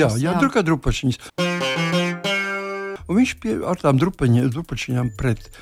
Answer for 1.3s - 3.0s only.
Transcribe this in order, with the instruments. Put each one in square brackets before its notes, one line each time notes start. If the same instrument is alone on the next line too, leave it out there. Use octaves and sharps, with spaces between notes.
[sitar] F3
C3
E3
F3
G3